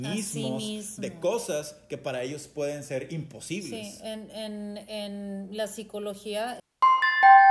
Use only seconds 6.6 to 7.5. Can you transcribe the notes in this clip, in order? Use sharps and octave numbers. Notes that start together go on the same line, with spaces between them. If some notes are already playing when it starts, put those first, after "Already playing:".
C6
A6
G5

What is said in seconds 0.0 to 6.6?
mismos de cosas que para ellos pueden ser imposibles. Sí, en, en, en la psicología